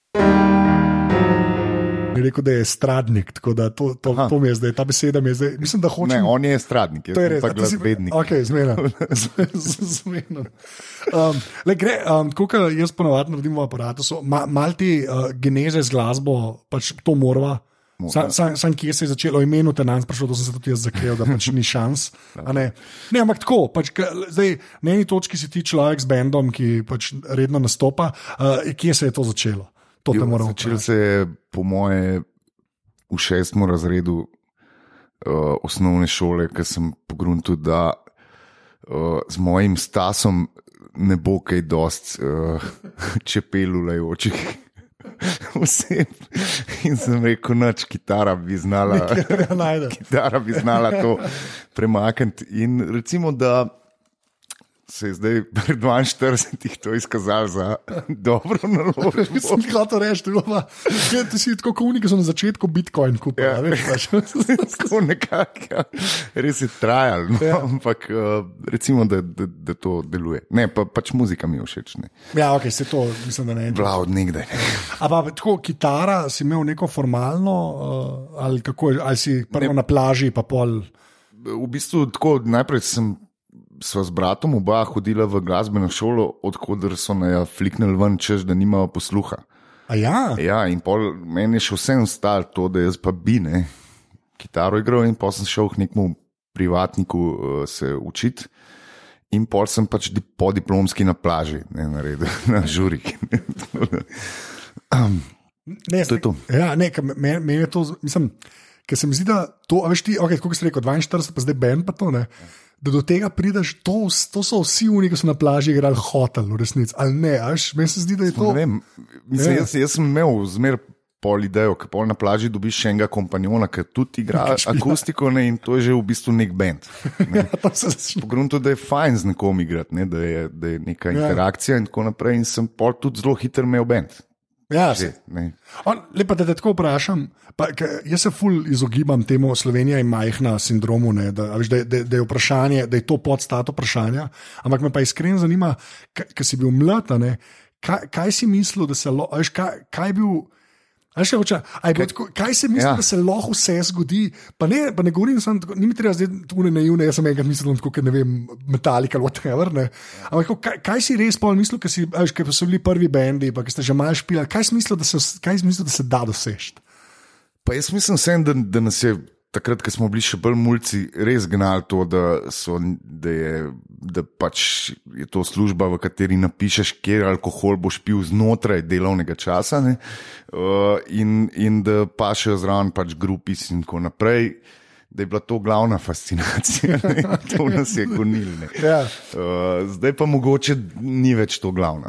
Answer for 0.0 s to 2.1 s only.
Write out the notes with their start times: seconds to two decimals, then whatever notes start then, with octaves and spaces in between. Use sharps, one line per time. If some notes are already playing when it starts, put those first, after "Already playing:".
0.15 G#3
0.19 D#2 D#3 G3
0.65 D#2 D#3
1.10 G#2 F3 F#3
1.55 G#2 F3